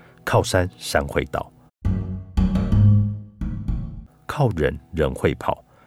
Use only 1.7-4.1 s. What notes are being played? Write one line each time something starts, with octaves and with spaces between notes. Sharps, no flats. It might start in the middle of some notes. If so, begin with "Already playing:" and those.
F#2
F#2
F#2
G#2
G#2
A2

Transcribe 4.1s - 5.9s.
靠人人会跑，